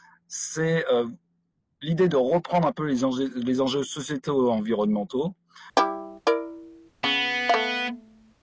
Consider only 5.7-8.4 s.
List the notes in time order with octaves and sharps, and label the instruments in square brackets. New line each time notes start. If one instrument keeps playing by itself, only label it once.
[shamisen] G3 E4 G4
E4 A#4 D5
[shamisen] C#3 [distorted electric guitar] B3
[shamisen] A3 F5